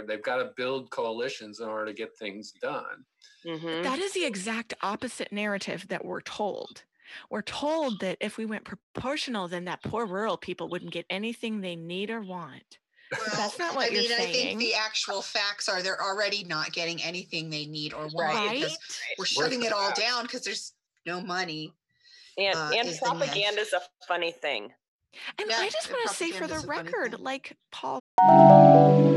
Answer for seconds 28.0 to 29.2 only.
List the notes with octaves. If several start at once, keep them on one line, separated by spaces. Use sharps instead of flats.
D3 G3 C#4 E4 F#5 A#5
E5 G5
E5 G5
D5 F#5
B4
B4